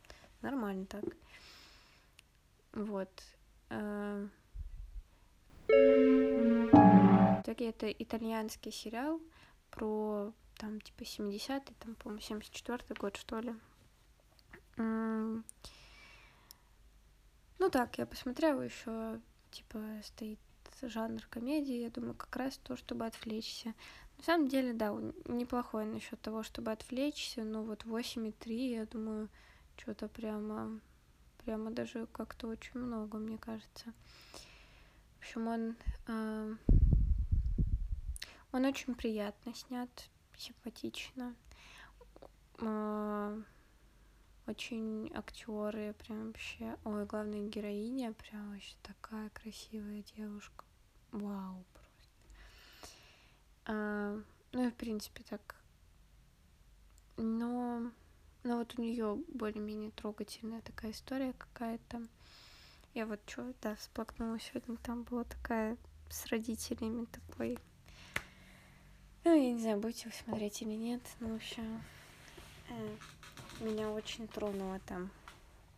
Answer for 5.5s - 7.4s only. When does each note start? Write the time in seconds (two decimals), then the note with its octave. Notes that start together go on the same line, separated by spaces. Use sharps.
5.69 C4 A4 C#5
6.34 A#3
6.73 A#1 F#3 G3 G#5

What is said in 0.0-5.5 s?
нормально так. Вот. А, в